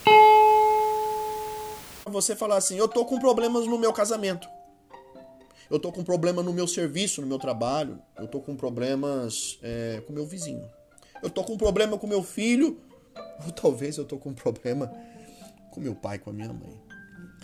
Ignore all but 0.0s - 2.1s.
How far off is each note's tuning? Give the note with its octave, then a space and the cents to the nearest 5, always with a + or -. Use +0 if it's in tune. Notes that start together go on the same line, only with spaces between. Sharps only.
A4 -45